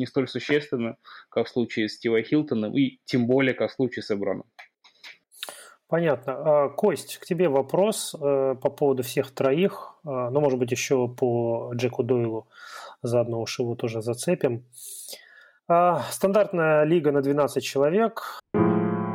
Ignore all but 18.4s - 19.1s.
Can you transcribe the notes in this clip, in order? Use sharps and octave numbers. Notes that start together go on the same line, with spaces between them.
A2 F3 G#3